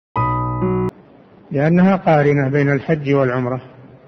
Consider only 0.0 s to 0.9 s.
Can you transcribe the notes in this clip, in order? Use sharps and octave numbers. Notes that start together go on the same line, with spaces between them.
B1 B5 D#6
F#3